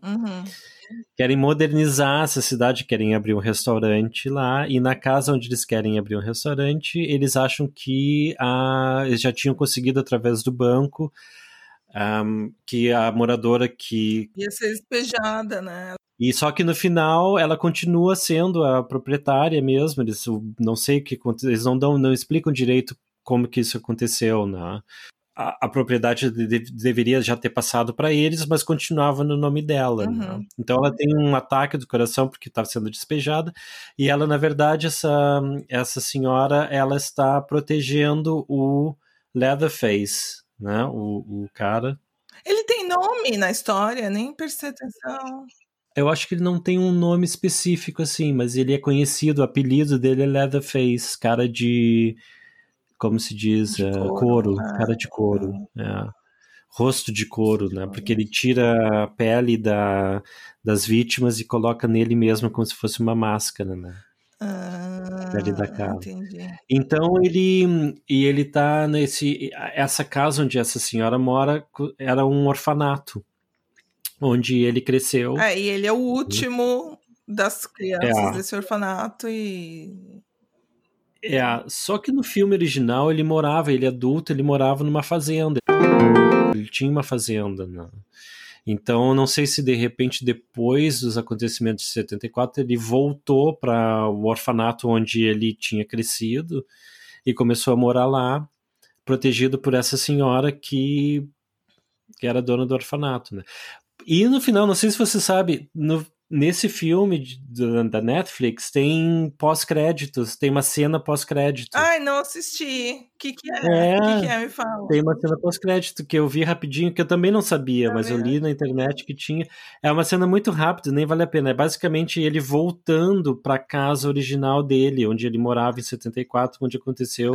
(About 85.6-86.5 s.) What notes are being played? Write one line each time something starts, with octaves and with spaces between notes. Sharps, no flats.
D#3 G4
F3
C4
A#3
A#2 A3
G4
C4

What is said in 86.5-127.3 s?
ele tinha uma fazenda, né? Então, não sei se de repente depois dos acontecimentos de 74 ele voltou para o orfanato onde ele tinha crescido e começou a morar lá, protegido por essa senhora que que era dona do orfanato, né? E no final, não sei se você sabe, no, nesse filme de, da Netflix tem pós-créditos, tem uma cena pós-crédito. Ai, não assisti. O que, que é? é? O que, que, é? Me fala. Tem uma cena pós-crédito que eu vi rapidinho, que eu também não sabia, tá mas vendo? eu li na internet que tinha. É uma cena muito rápida, nem vale a pena. É basicamente ele voltando para casa original dele, onde ele morava em 74, onde aconteceu